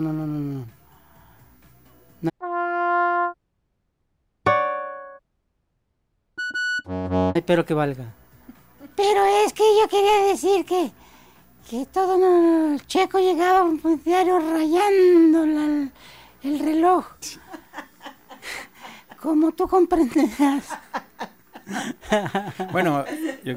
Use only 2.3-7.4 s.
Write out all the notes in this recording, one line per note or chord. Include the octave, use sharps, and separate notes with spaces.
F4
C#5 D5 F#5
F#6
F#6
F#2
F#2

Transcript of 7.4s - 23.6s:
hay pero que valga. pero es que yo quería decir que, que todo no- Checo llegaba un diario rayando la- el reloj. como tú comprenderás. Bueno, yo